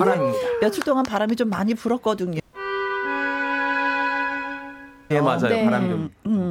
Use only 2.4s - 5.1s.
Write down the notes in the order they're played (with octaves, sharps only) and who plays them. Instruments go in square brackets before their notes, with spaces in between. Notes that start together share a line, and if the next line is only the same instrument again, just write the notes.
[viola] G4 [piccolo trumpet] B4
[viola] C#4 G#5